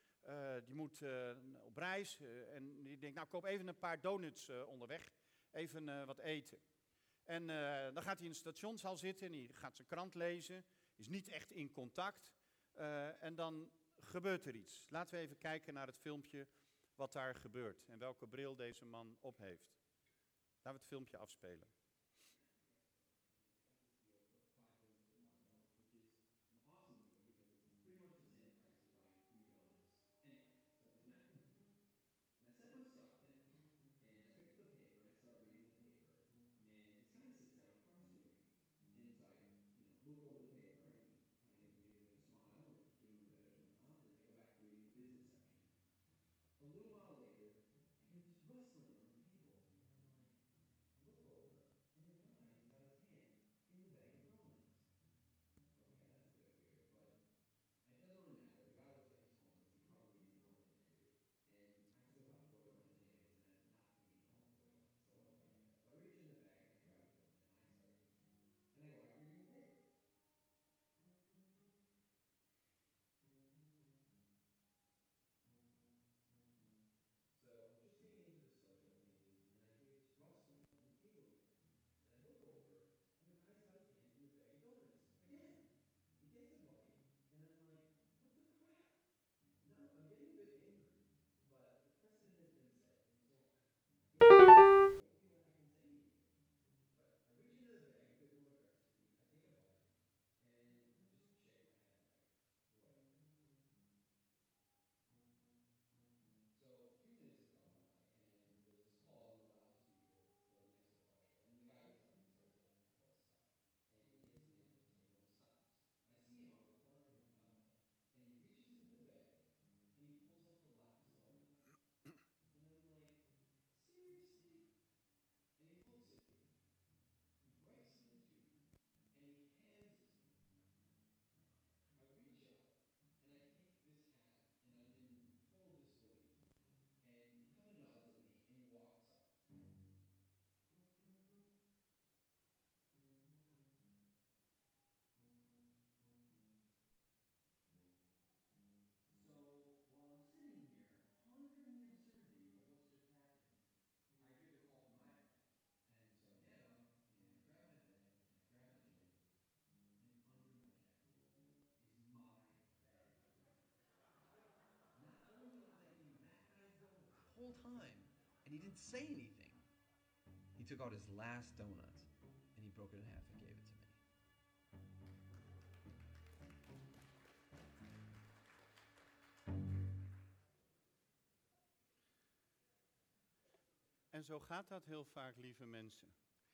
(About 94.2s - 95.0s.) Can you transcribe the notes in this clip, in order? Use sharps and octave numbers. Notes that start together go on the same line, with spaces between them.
A#4
G4
F#4
A5
G4